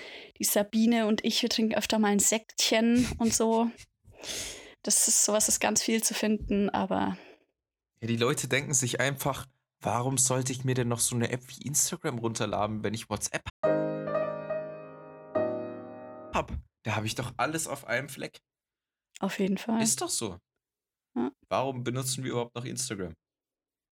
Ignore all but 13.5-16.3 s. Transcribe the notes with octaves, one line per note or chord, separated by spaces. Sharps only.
D#3 G#3 C4 D#5
D5
D#5
D5
D#5
A2 F#3 B3 D4 D#5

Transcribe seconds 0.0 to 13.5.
Die Sabine und ich, wir trinken öfter mal ein Sektchen und so. Das ist sowas, ist ganz viel zu finden, aber Ja, die Leute denken sich einfach, warum sollte ich mir denn noch so eine App wie Instagram runterladen, wenn ich WhatsApp